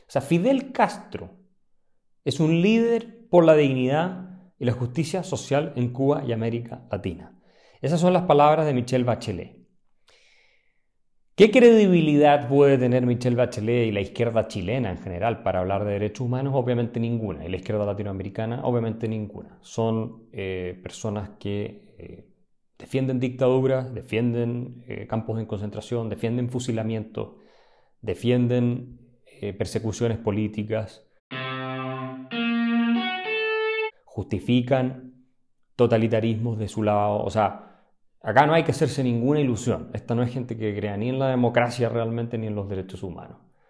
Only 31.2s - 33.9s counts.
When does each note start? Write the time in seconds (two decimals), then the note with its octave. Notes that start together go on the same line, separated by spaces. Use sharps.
31.32 C3
32.32 A#3
32.96 F#4
33.25 A4